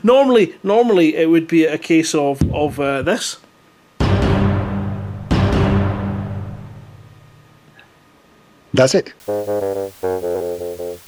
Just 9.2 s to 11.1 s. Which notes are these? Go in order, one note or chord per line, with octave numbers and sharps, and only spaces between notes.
G#2
G#2
G2
G2
F#2
F2
F#2
F2
F2
F2